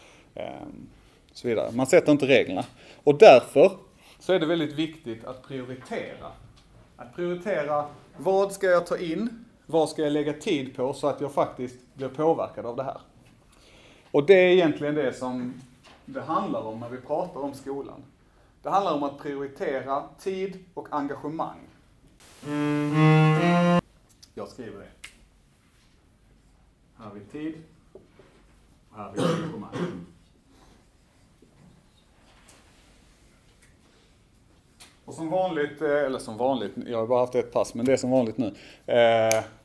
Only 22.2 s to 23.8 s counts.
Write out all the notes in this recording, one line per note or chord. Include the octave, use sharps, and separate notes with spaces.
D3
D#3
F3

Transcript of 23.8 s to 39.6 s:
Jag skriver det. Här har vi tid. Och här har vi engagemang. Och som vanligt, eh, eller som vanligt, jag har bara haft ett pass, men det är som vanligt nu. Eh,